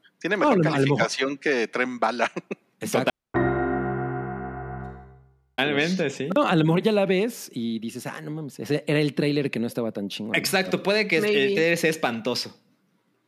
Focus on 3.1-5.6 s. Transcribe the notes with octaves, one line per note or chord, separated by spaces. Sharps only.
C2 F4 A#6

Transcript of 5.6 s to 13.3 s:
Totalmente, sí. No, a lo mejor ya la ves y dices, ah, no mames, ese era el tráiler que no estaba tan chingón. Exacto, puede que Maybe. el trailer sea espantoso.